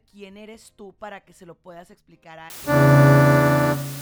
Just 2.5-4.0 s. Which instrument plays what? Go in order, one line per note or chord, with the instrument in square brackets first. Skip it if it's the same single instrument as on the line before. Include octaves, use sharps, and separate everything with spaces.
[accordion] E2 D4 [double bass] C#3